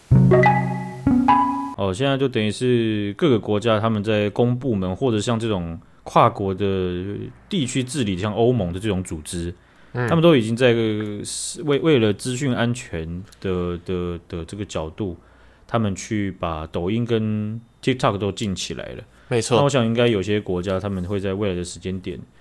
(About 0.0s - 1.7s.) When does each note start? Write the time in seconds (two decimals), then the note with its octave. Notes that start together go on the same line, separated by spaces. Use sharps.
0.12 C3 F#3
0.31 F#4 D#5
0.43 G#5 B6
1.07 B3 C#4
1.28 G#5 B5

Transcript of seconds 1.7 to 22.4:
哦，现在就等于是各个国家他们在公部门或者像这种跨国的地区治理，像欧盟的这种组织，嗯、他们都已经在为为了资讯安全的的的这个角度，他们去把抖音跟 TikTok 都禁起来了。没错，那我想应该有些国家他们会在未来的时间点